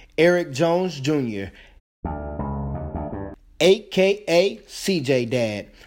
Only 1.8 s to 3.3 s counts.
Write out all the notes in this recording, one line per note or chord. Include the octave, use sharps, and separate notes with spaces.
D2
C#2
D#2
D2
G2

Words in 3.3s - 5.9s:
aka CJ Dad.